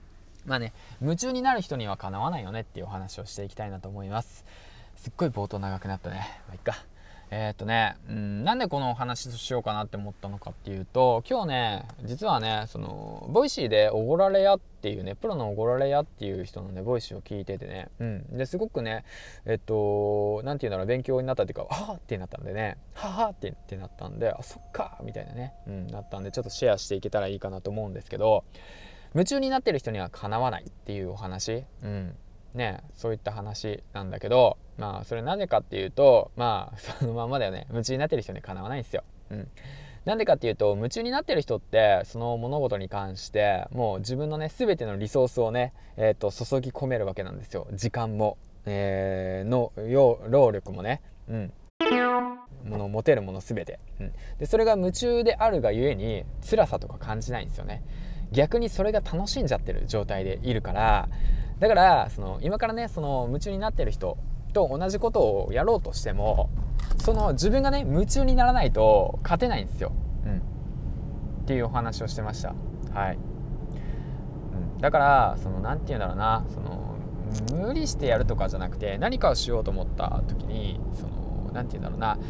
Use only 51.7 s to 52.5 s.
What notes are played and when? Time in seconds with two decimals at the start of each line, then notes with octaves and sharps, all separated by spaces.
51.81 E4
51.86 A4
51.91 B3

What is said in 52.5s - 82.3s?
もの持てるもの全て、うん、でそれが夢中であるがゆえに辛さとか感じないんですよね逆にそれが楽しんじゃってる状態でいるからだからその今からねその夢中になってる人と同じことをやろうとしてもその自分がね夢中にならないと勝てないんですよ、うん、っていうお話をしてました。はい、うん、だからその何て言うんだろうな。その無理してやるとかじゃなくて何かをしようと思った時にその何て言うんだろうな。